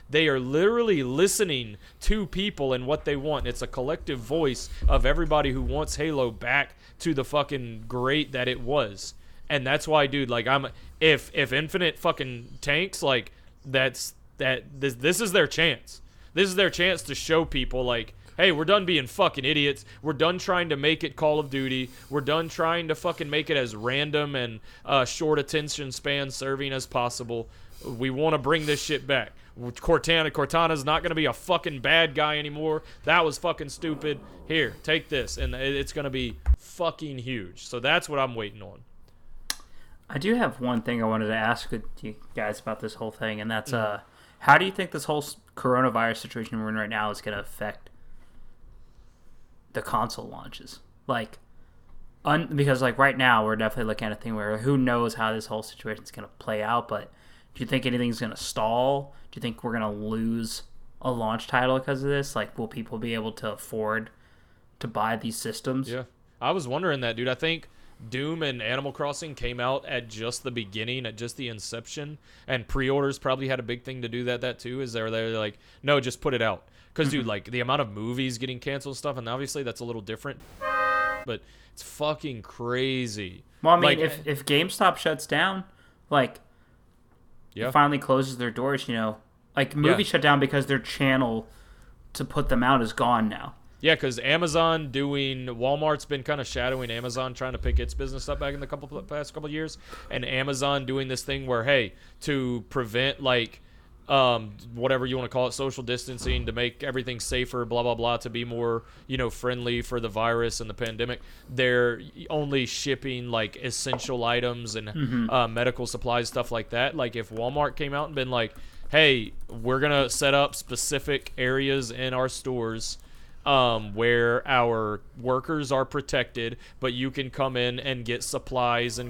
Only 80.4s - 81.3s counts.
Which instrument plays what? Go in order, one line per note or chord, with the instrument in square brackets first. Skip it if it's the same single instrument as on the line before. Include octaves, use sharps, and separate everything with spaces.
[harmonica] C#4 D#5 D#6 [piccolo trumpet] C5